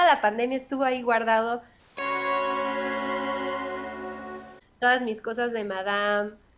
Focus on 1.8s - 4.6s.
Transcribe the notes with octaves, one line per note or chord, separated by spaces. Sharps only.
D2 C#4 F#4 C#5 B5 C6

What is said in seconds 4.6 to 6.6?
todas mis cosas de madame,